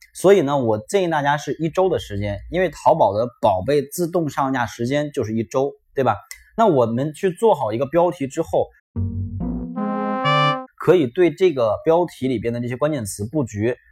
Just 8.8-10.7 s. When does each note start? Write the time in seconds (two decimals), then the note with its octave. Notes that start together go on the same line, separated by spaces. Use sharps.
8.96 G1 F#2 A#3
9.40 A1 F3 A#3 B3
9.77 G#3 C4
10.24 D3 D5